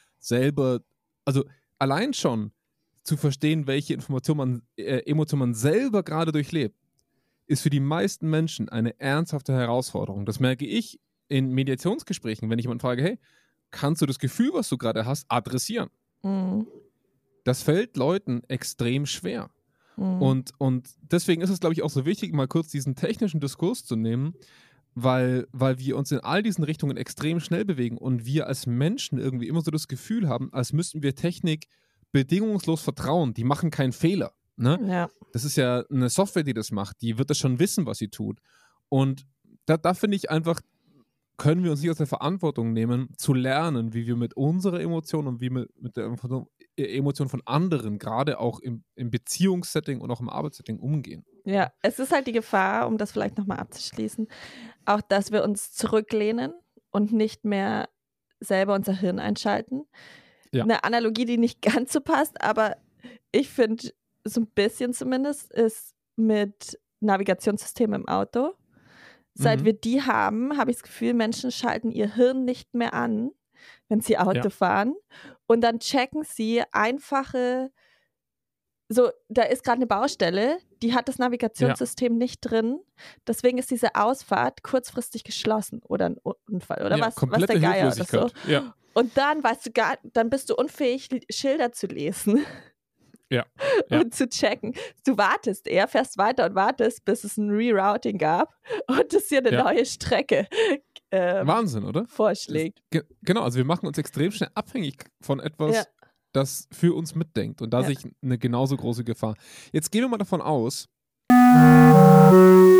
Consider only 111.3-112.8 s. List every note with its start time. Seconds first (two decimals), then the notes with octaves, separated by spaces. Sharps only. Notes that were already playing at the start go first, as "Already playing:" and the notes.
Already playing: B3
111.53 D#3
111.92 F#3
112.31 F#4